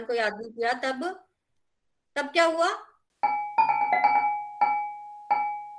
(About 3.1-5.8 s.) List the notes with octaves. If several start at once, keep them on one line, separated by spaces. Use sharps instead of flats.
G#5
A5
G#5
G#5
F#5
G#5
G#5
G#5
G#5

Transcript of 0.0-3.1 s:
को याद नहीं किया। तब तब क्या हुआ?